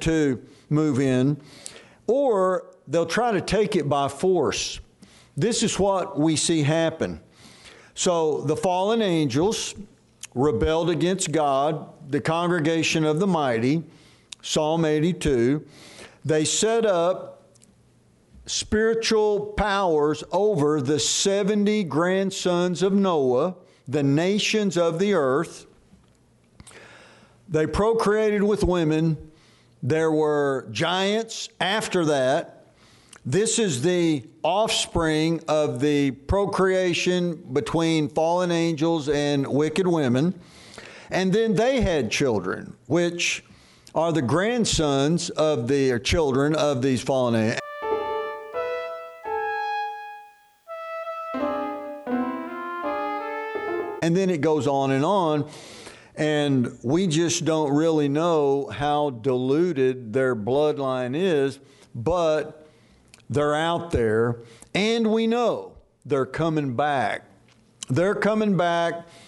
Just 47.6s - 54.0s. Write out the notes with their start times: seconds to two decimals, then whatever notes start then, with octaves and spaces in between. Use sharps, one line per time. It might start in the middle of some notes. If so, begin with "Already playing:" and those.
Already playing: D5
47.82 A4
47.91 G#4
48.00 A4
48.54 B4 E5
49.25 A4 G#5
50.69 E5
51.05 E5
51.34 C4
51.40 D4 G#4
52.07 B3
52.11 C4 E4
52.47 F4
52.83 D4 G#4
53.20 A4
53.55 G#4
53.68 F4
53.80 G#4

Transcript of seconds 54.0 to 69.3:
And then it goes on and on. And we just don't really know how diluted their bloodline is, but they're out there. And we know they're coming back. They're coming back